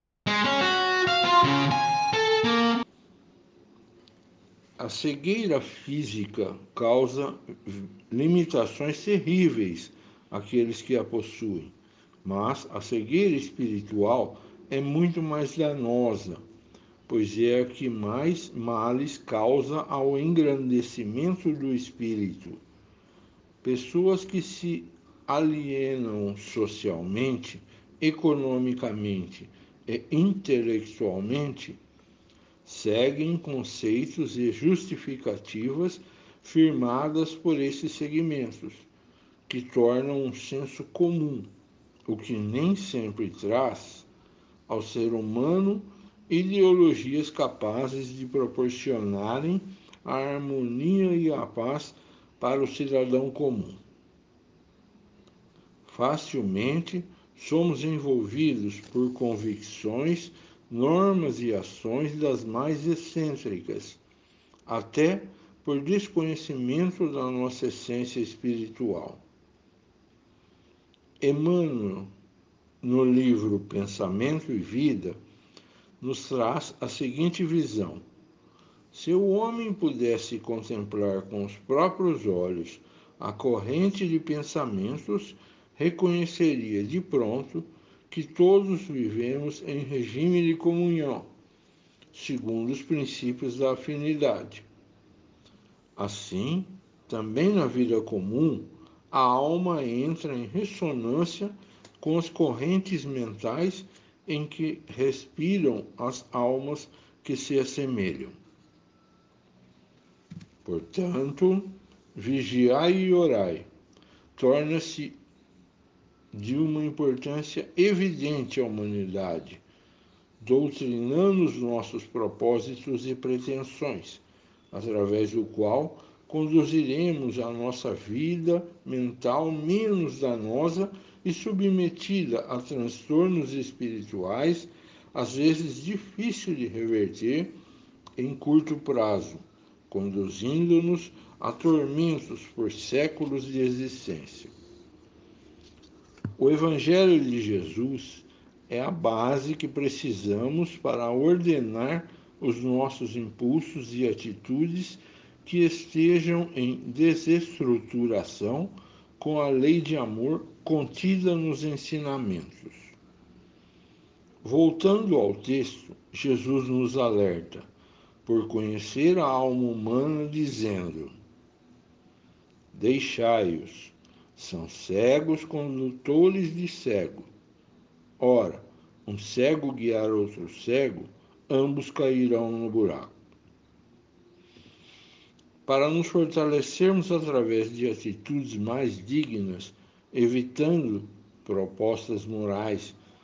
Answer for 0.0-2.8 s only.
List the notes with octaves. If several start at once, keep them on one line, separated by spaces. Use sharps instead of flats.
G#3
C#4
F#4
F5
F4
C#3
G#5
A4
A#3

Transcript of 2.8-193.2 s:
A cegueira física causa limitações terríveis àqueles que a possuem, mas a cegueira espiritual é muito mais danosa, pois é a que mais males causa ao engrandecimento do espírito. Pessoas que se alienam socialmente, economicamente e intelectualmente, seguem conceitos e justificativas firmadas por esses segmentos, que tornam um senso comum, o que nem sempre traz ao ser humano ideologias capazes de proporcionarem a harmonia e a paz para o cidadão comum. Facilmente somos envolvidos por convicções, normas e ações das mais excêntricas, até por desconhecimento da nossa essência espiritual. Emmanuel, no livro Pensamento e Vida, nos traz a seguinte visão: se o homem pudesse contemplar com os próprios olhos a corrente de pensamentos reconheceria de pronto que todos vivemos em regime de comunhão, segundo os princípios da afinidade. Assim, também na vida comum, a alma entra em ressonância com as correntes mentais em que respiram as almas que se assemelham. Portanto, vigiai e orai torna-se de uma importância evidente à humanidade, doutrinando os nossos propósitos e pretensões, através do qual conduziremos a nossa vida mental menos danosa e submetida a transtornos espirituais, às vezes difícil de reverter em curto prazo, conduzindo-nos a tormentos por séculos de existência. O Evangelho de Jesus é a base que precisamos para ordenar os nossos impulsos e atitudes que estejam em desestruturação com a lei de amor contida nos ensinamentos. Voltando ao texto, Jesus nos alerta por conhecer a alma humana, dizendo: Deixai-os, são cegos condutores de cego. Ora, um cego guiar outro cego, ambos cairão no buraco. Para nos fortalecermos através de atitudes mais dignas, evitando propostas morais